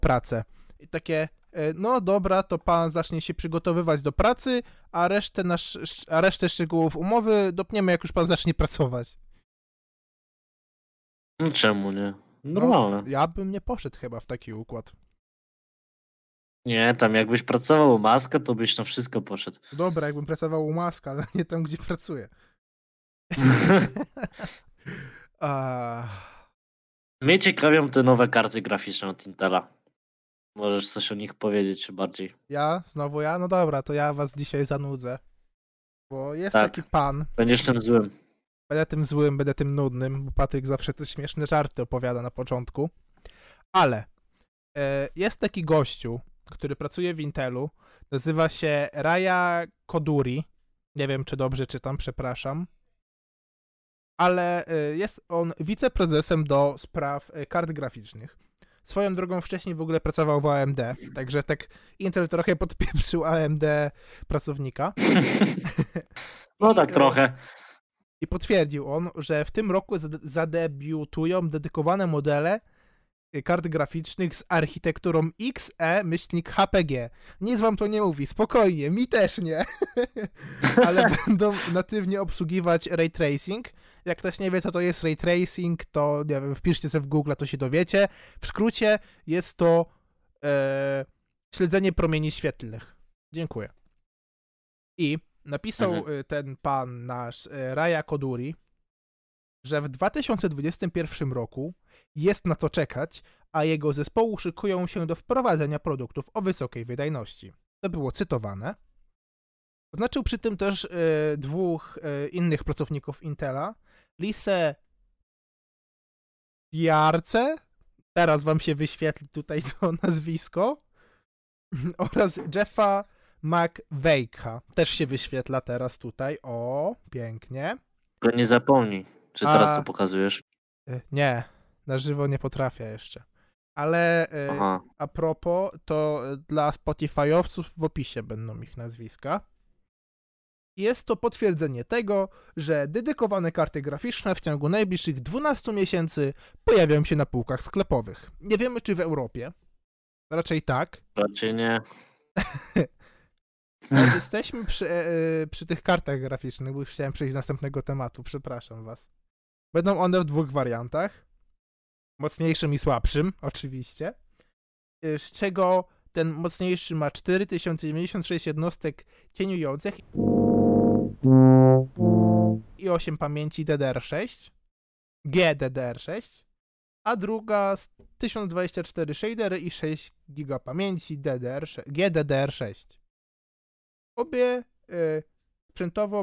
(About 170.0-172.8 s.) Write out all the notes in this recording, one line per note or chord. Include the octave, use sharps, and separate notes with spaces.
G1 G#2 A#3
C3
A2 F3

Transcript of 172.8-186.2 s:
i 8 pamięci DDR6, GDDR6, a druga z 1024 shadery i 6 giga pamięci DDR6, GDDR6. Obie sprzętowo